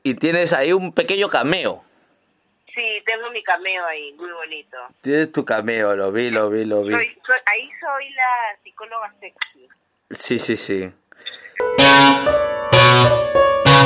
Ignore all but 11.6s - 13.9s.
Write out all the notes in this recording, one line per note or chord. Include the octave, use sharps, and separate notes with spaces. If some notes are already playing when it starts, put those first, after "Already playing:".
Already playing: A4 B4
C#3 C#5
D5
B2 C#5
D5
C#5
C#3 B4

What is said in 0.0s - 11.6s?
Y tienes ahí un pequeño cameo. sí, tengo mi cameo ahí, muy bonito. Tienes tu cameo, lo vi, lo vi, lo vi. Soy, soy- ahí soy la psicóloga sexy. Sí, sí, sí.